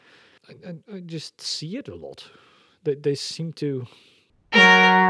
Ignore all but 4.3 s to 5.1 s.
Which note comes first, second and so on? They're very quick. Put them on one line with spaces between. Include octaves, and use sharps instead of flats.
A3 A#4 F#3